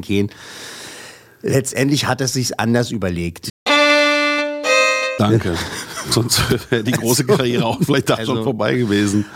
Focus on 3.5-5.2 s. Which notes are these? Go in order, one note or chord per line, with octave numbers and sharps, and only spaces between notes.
D4
C5 D#5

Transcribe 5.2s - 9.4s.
Danke. Sonst wäre die große Karriere auch vielleicht da Also- schon vorbei gewesen.